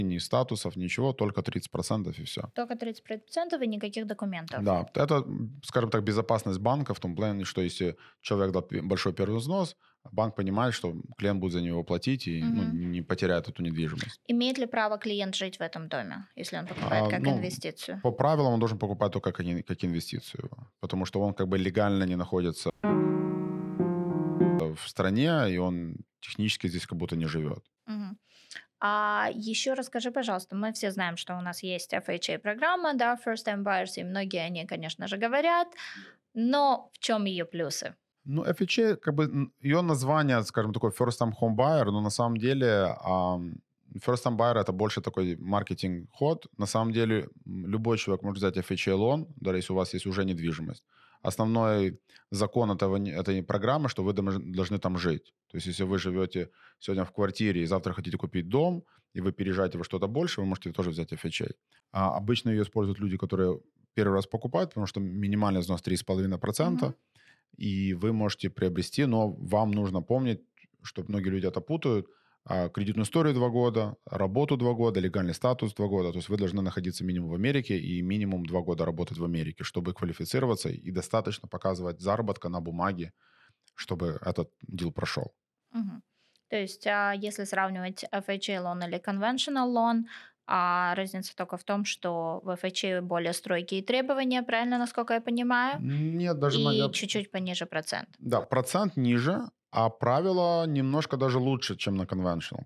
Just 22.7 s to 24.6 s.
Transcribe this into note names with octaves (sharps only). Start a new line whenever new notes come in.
G#3
D#3 F#3
F3
D#3
F3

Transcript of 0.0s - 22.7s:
ни статусов, ничего, только 30% и все. Только 30% и никаких документов. Да, это, скажем так, безопасность банка в том плане, что если человек дал большой первый взнос, банк понимает, что клиент будет за него платить и угу. ну, не потеряет эту недвижимость. Имеет ли право клиент жить в этом доме, если он покупает а, как ну, инвестицию? По правилам он должен покупать только как, как инвестицию, потому что он как бы легально не находится